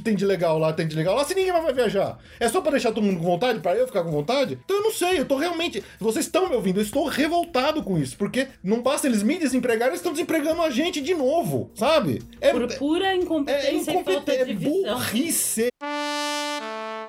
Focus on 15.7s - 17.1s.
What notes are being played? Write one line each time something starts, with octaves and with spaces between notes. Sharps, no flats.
D4
A3